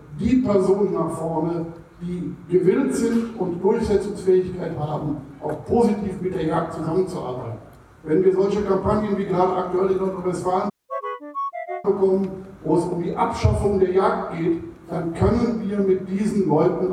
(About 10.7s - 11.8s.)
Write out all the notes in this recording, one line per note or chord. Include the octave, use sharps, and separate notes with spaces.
C5 C#5 E5 C#6
G#4 B4 B5 C#6
D4
C#6
E5 F5
F#4 D#5 F5